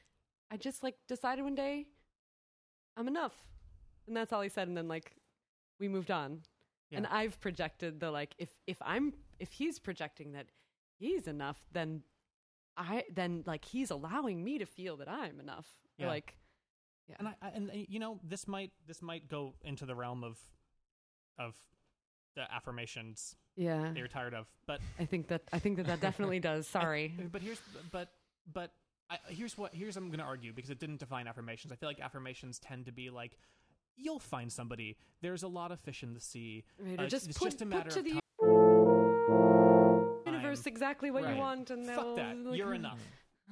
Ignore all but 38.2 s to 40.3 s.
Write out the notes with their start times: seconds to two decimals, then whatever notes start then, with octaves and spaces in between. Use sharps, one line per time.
38.40 A2 F3 A4
38.85 A#4
39.29 A2 F3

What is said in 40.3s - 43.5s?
universe exactly what Right. you want, and Fuck they'll, that. like- You're enough.